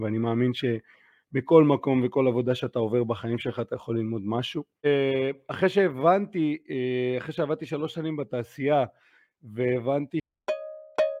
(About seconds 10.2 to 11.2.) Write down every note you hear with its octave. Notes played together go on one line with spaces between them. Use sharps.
C#5 D#5
C#5 D#5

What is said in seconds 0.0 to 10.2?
ואני מאמין שבכל מקום וכל עבודה שאתה עובר בחיים שלך אתה יכול ללמוד משהו. אה, אחרי שהבנתי, אה, אחרי שעבדתי שלוש שנים בתעשייה, והבנתי